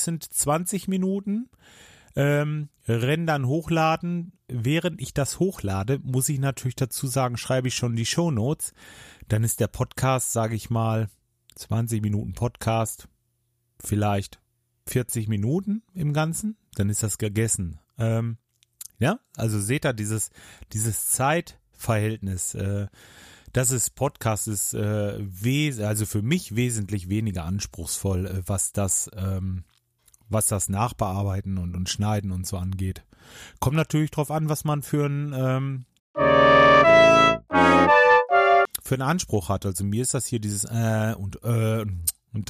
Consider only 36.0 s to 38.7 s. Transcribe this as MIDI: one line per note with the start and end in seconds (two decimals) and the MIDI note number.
36.18 36.82 39
36.18 36.82 49
36.18 36.82 63
36.18 36.82 73
36.18 36.82 74
36.84 37.31 33
36.84 37.31 49
36.84 37.31 64
36.84 37.31 76
37.52 37.84 41
37.52 37.84 61
37.52 37.84 63
37.87 38.19 71
37.87 38.19 74
37.87 38.19 81
38.30 38.63 67
38.30 38.63 73
38.30 38.63 74
38.30 38.63 77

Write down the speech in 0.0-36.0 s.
sind 20 Minuten. ähm, renn dann hochladen. Während ich das hochlade, muss ich natürlich dazu sagen, schreibe ich schon die Show Notes. Dann ist der Podcast, sage ich mal, 20 Minuten Podcast, vielleicht 40 Minuten im Ganzen, dann ist das gegessen. Ähm, ja, also seht ihr dieses, dieses Zeitverhältnis. Äh, das ist Podcast ist äh, wes also für mich wesentlich weniger anspruchsvoll, äh, was das ähm, was das Nachbearbeiten und, und Schneiden und so angeht. Kommt natürlich drauf an, was man für einen ähm,